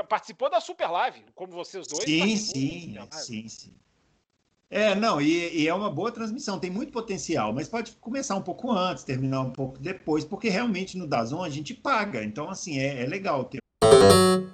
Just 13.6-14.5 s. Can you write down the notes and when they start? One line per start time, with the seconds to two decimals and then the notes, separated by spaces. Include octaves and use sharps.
13.82 A2
13.91 C3
14.01 G2
14.10 F#3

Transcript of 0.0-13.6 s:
Participou da Super Live, como vocês dois. Sim, sim, sim, sim. É, não, e, e, é uma boa transmissão, tem muito potencial, mas pode começar um pouco antes, terminar um pouco depois, porque realmente no Dazon a gente paga, então assim, é, é legal ter